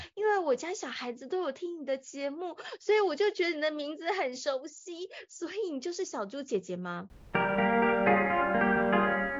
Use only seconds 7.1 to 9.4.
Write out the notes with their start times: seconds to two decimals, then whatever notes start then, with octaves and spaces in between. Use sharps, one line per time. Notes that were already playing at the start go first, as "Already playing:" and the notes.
7.35 G3 G4 A#4
7.58 A#3 G4 A#4
7.82 G3 G4 A#4
8.06 C#4 F4 G#4
8.29 G3 F4
8.54 A#3
8.61 G4
8.77 G3
8.93 F4 G#4
9.01 C#4